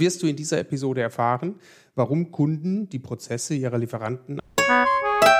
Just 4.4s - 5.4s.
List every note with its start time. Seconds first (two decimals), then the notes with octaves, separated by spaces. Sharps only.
4.58 C#5
4.69 B3
4.85 C6
5.04 G#4
5.22 E5 G5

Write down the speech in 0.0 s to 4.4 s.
wirst du in dieser Episode erfahren, warum Kunden die Prozesse ihrer Lieferanten